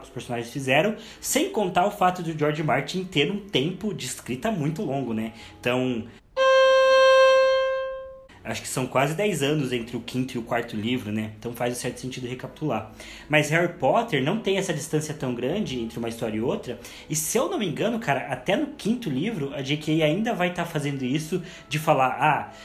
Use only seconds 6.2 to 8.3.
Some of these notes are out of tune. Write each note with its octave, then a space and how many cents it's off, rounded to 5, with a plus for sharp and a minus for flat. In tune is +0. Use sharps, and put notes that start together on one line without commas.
C5 +15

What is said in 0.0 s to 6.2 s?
que os personagens fizeram, sem contar o fato de George Martin ter um tempo de escrita muito longo, né? Então